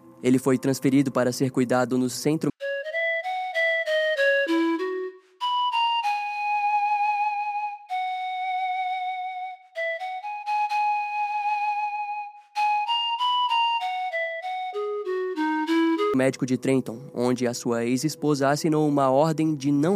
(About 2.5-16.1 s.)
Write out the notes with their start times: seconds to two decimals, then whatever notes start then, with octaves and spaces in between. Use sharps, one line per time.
2.61 C#5
2.84 D#5
2.92 E5
3.23 F#5
3.54 E5
3.86 D#5
4.17 C#5
4.48 E4
4.79 F#4
5.41 B5
5.72 A#5
6.03 G#5
7.90 F#5
9.76 E5
10.00 F#5
10.22 G#5
10.46 G#5
10.70 G#5
12.56 G#5
12.87 A#5
13.18 B5
13.49 A#5
13.81 F#5
14.12 E5
14.42 F#5
14.74 G#4
15.05 F#4
15.36 D#4
15.67 E4
15.98 G#4